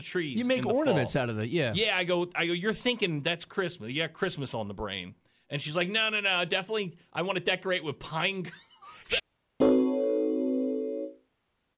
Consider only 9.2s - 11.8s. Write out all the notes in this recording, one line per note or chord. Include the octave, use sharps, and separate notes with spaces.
C4 D#4 F#4 A4 B4 C#5